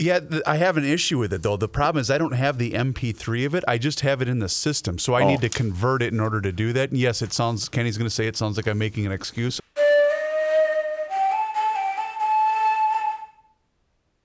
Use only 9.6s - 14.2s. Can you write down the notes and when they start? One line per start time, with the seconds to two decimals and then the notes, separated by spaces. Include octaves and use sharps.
9.77 D5
10.11 D#5
11.09 G5
11.32 A5
11.54 A5
11.76 G5
11.98 A5
12.19 A5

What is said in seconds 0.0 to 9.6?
Yeah, th- I have an issue with it though. The problem is I don't have the MP3 of it. I just have it in the system, so I Oh. need to convert it in order to do that. And yes, it sounds. Kenny's going to say it sounds like I'm making an excuse.